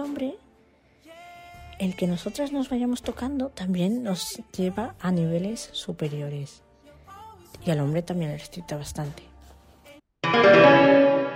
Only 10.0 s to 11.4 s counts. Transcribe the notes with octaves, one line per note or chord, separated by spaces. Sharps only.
E3
A#3
G3
E3
C#4